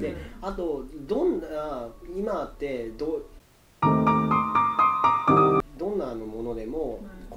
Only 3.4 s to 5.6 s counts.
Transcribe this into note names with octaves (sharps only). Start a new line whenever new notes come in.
D#2 D#3 A3 C4 A#5 D6
A#5 D6
C6 D#6
A#5 D6
C6 D#6
A#5 D6
C2 C3 D#3 G3 C4 D6
D#6